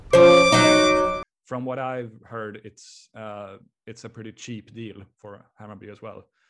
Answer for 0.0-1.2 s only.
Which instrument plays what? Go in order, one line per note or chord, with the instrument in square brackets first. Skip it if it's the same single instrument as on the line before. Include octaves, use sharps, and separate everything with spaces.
[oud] F3 C#4 C5 [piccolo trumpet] D6
[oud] F#3 D#4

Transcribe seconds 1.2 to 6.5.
From what I've heard, it's uh, it's a pretty cheap deal for Hammarby as well.